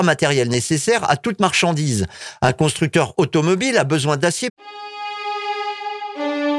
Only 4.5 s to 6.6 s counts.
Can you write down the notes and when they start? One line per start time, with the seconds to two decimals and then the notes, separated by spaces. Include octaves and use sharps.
4.61 G#4
6.16 D4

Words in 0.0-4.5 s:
matériel nécessaire à toute marchandise. Un constructeur automobile a besoin d'acier